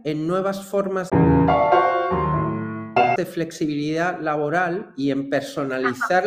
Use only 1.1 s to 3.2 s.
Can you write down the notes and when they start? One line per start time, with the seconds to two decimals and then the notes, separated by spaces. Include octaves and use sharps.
1.12 D#1 E2 C#3
1.47 D5 E5 F5 A5 C#6
1.71 F4 F#4 C5 F5 C#6
2.11 D#2 D#3 F#3 C6
2.34 A2
2.96 B2 F5 F#5 E7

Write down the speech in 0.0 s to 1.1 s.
en nuevas formas